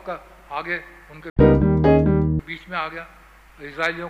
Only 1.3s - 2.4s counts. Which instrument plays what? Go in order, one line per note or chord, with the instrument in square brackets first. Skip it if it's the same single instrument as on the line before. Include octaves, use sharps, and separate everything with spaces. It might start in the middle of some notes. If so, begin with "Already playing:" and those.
[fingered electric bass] C#2 C#3 [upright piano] G3 B3 D#4 A#4
[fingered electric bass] D#2 D#3 [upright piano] G3
[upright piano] C#4 G#4 D#5
G3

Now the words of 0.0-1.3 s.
का आगे उनके